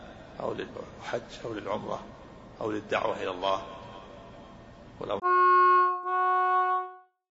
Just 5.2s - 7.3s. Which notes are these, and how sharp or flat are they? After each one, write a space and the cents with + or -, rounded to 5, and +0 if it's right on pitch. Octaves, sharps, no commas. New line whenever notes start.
F#4 -35
F#4 -10